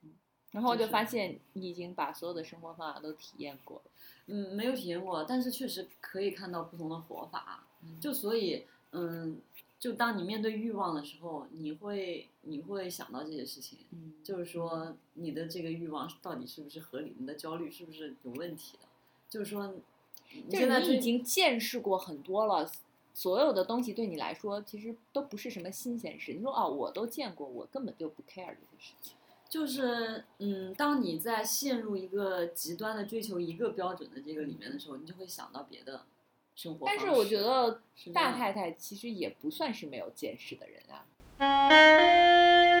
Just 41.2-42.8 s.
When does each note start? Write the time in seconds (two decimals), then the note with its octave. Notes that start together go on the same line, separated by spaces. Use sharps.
41.41 C#4
41.70 D#4
41.98 F4